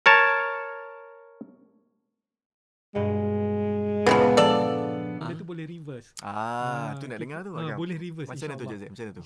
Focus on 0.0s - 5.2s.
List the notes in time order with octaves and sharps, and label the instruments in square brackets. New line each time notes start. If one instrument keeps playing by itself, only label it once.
[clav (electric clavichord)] A#4 C#5 A5
[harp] G2 B2 [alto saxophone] G#3
[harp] C#2 A#2 [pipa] C#3 E3 F3 [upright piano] B3
[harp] F3 D4 [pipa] A4 D5